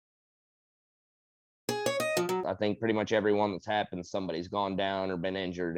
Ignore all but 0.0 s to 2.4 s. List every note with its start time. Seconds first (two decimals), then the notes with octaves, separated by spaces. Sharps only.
1.69 G#4
1.86 C#5
2.00 D#5
2.17 F3
2.29 F#3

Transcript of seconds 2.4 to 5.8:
I think pretty much every one that's happened somebody's gone down or been injured.